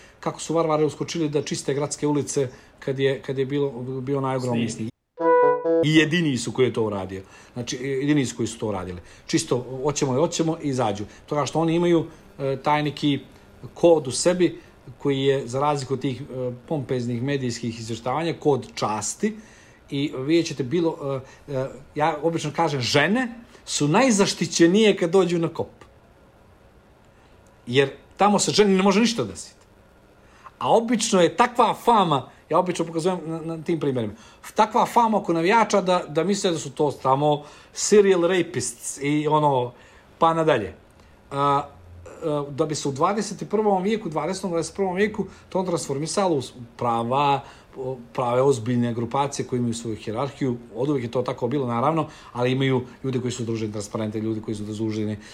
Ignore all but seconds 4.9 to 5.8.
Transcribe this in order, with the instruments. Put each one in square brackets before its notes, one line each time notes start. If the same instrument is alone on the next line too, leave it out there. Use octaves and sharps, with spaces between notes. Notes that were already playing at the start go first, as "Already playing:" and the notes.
[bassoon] E3 [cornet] B4
[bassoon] D3
E3